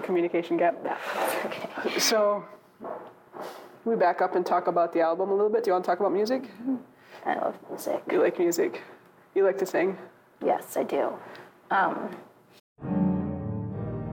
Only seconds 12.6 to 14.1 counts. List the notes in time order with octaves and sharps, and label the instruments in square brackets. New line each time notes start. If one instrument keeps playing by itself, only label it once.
[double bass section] F2 D3 D#3 F#3 G#3
A2 D3
A#1 G2 A#2 D#3 G3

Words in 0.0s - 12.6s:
communication gap. okay. So, we back up and talk about the album a little bit. Do you want to talk about music? I love music. You like music. You like to sing. Yes, I do. Um,